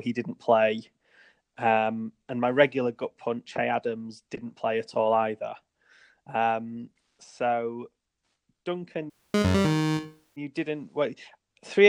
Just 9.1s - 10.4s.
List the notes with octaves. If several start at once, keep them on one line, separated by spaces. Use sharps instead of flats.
G#3
F#2
G3
D#3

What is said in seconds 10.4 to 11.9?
you didn't. Well, three